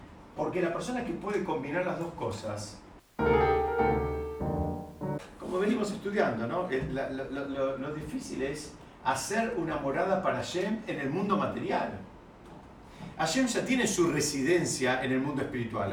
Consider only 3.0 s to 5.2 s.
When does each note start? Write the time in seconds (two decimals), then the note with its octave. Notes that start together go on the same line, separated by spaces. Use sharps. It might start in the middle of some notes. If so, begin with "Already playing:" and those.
3.19 D2 C3 D#3 A#4
3.26 A4
3.33 G#4
3.40 G4 A4
3.67 A#4
3.78 D2 C3 D#3 G4 A4
4.40 F1 D#2 D3 F#3
5.01 D3 F#3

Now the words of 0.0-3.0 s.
porque la persona que puede combinar las dos cosas,